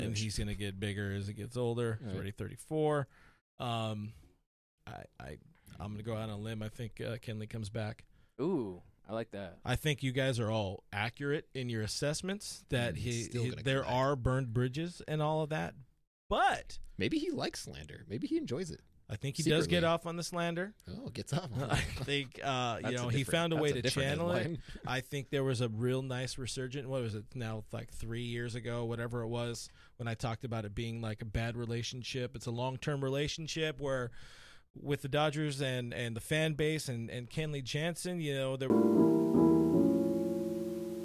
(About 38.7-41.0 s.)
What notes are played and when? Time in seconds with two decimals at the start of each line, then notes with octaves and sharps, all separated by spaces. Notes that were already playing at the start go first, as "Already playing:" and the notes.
Already playing: A2 G3 A#3 D4 F4
38.95 E3 G3 A#3 E4
39.34 E2 E3 G3 A#3 E4
39.72 A2 F3 C#4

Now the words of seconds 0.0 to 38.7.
and he's gonna get bigger as he gets older. He's already 34. Um, I I I'm gonna go out on a limb. I think uh, Kenley comes back. Ooh, I like that. I think you guys are all accurate in your assessments that Mm, he, he- there are burned bridges and all of that. But Maybe he likes slander. Maybe he enjoys it. I think he does get off on the slander. Oh, gets off. I think uh, you know he found a way that's to different channel it. I think there was a real nice resurgent. What was it now? Like three years ago, whatever it was, when I talked about it being like a bad relationship. It's a long term relationship where with the Dodgers and, and the fan base and, and Kenley Jansen, you know, there